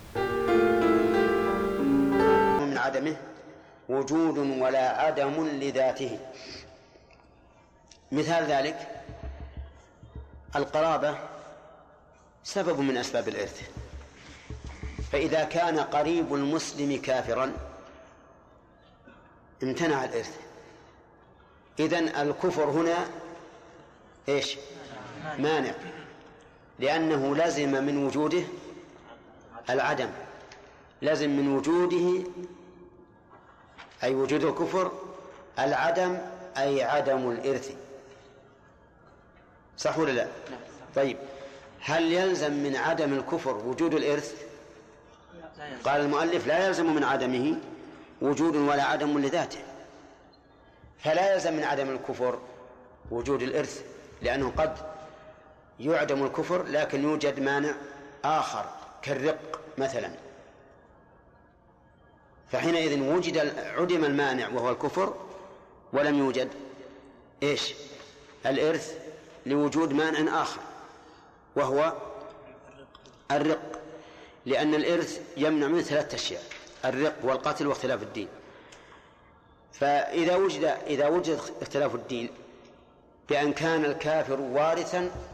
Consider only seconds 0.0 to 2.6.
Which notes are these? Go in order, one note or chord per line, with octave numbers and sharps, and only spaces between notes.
A#2 G4
A3 F4
A3 E4
A3 G4
G3
C#3
G3 G4
A4
G4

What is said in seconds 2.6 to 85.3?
من عدمه وجود ولا عدم لذاته. مثال ذلك القرابة سبب من أسباب الإرث. فإذا كان قريب المسلم كافرا امتنع الإرث. إذن الكفر هنا إيش؟ مانع. لأنه لزم من وجوده العدم. لزم من وجوده أي وجود الكفر العدم أي عدم الإرث. صح ولا لا؟ طيب. هل يلزم من عدم الكفر وجود الإرث؟ قال المؤلف لا يلزم من عدمه وجود ولا عدم لذاته. فلا يلزم من عدم الكفر وجود الإرث لأنه قد يعدم الكفر لكن يوجد مانع آخر كالرق مثلا. فحينئذ وجد عدم المانع وهو الكفر ولم يوجد إيش؟ الإرث لوجود مانع آخر. وهو الرق. لأن الإرث يمنع من ثلاثة أشياء الرق والقتل واختلاف الدين. فإذا وجد إذا وجد اختلاف الدين بأن كان الكافر وارثا